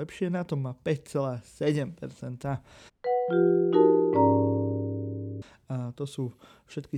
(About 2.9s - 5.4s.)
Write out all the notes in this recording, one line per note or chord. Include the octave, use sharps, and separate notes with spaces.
B4 F#5
F3 F4 G4
D#4 F#4 G4 A#4 A5
G#2 C#4 D5 A#5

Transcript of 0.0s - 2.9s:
lepšie na to, má 5,7%.